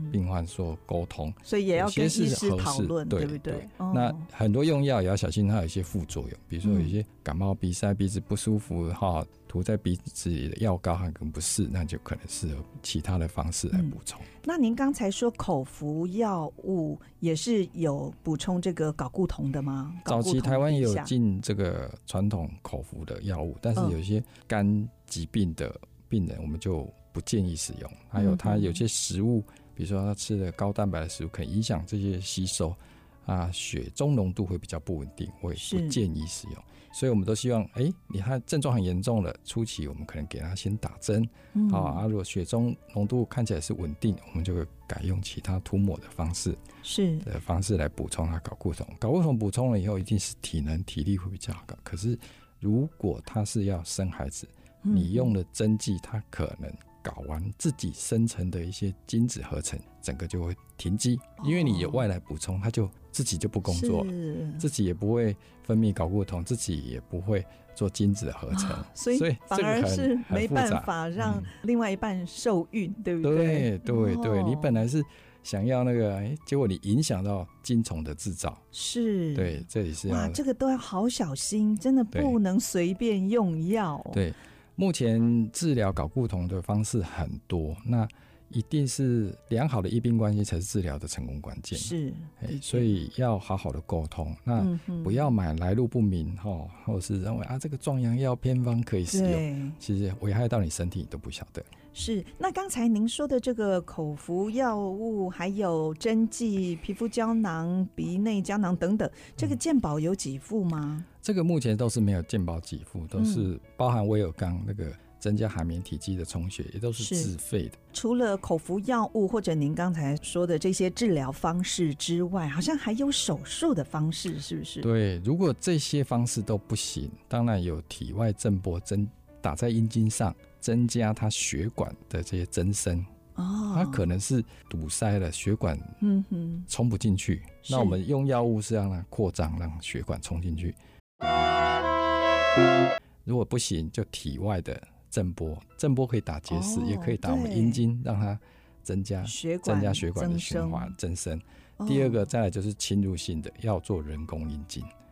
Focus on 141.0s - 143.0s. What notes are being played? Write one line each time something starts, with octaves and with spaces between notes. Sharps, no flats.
D#2 E3 F#4 F5
E4 C5
C#5 E5
G#2 C3 C4 F4 F5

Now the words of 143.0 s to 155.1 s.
如果不行，就体外的震波，震波可以打结石，也可以打我们阴茎，让它增加血管，增加血管的循环增生。第二个，再来就是侵入性的，要做人工阴茎，